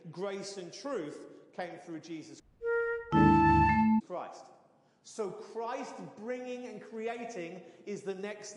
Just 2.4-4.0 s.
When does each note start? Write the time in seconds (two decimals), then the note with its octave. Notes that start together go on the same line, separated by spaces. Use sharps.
2.62 A#4
3.12 D#2 G#2 D3 E4 A5
3.69 A3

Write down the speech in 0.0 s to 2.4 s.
grace and truth came through Jesus